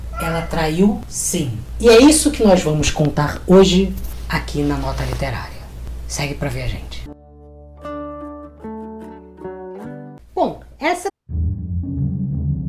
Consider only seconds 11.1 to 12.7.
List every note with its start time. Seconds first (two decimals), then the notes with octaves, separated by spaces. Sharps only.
11.29 D#1 G#1 E2 G2
11.58 F2
11.83 E1 C#2 F#2 C#4
11.97 C#3 F#3 G3
12.31 D#2 D3 G#3 C4
12.49 C2 F3